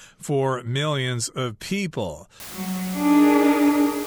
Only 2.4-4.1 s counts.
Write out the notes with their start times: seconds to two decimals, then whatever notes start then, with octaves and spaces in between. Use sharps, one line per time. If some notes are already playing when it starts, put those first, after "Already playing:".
2.51 F#3
2.96 D4 D#4 G#4 A#4